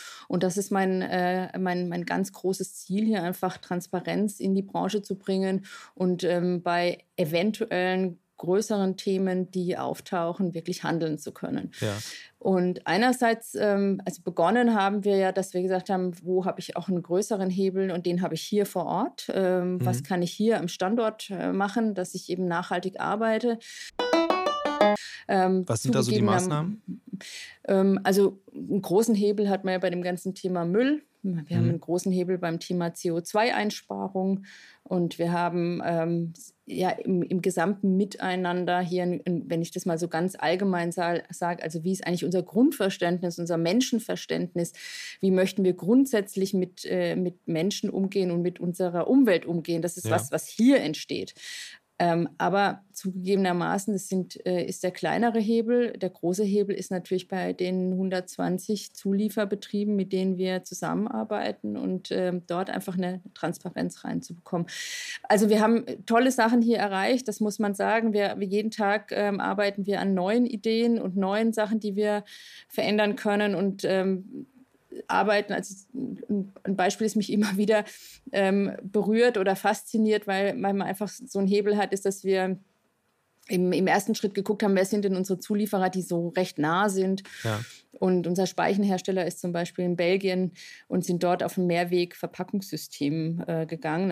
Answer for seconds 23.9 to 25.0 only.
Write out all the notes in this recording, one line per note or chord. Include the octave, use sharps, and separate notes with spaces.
B4
E4
F#4
D5
D4
G#3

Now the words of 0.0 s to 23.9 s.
Und das ist mein, äh, mein, mein ganz großes Ziel, hier einfach Transparenz in die Branche zu bringen und ähm, bei eventuellen größeren Themen, die auftauchen, wirklich handeln zu können. Ja. Und einerseits, ähm, also begonnen haben wir ja, dass wir gesagt haben, wo habe ich auch einen größeren Hebel und den habe ich hier vor Ort. Ähm, mhm. Was kann ich hier am Standort äh, machen, dass ich eben nachhaltig arbeite?